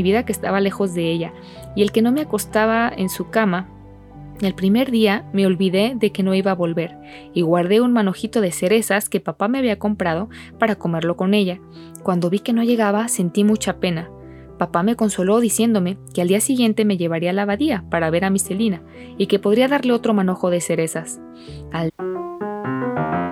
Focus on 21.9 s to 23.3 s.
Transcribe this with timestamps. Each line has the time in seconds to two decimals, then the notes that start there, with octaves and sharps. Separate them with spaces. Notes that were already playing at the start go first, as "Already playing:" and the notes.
21.99 F#3
22.15 F4
22.41 G#3
22.64 C3
22.81 B3
22.96 D#2
23.12 F2